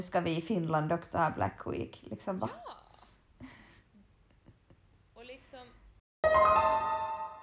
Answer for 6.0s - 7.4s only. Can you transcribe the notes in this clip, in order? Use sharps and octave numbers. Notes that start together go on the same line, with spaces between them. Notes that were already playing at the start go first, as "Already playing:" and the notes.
D#5
C6
D#6
A5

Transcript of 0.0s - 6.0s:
ska vi i Finland också ha Black Week. Liksom bara, Ja! Och liksom,